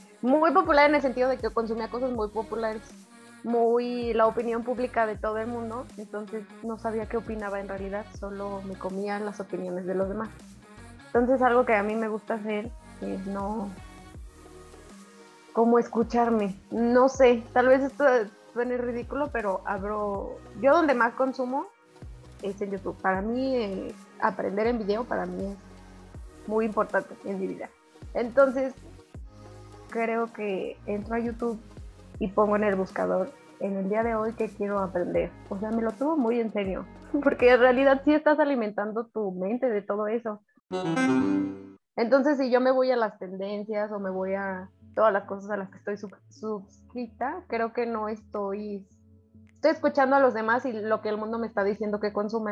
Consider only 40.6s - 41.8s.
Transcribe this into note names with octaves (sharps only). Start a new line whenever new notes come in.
F#3
E3
C4
C3
G2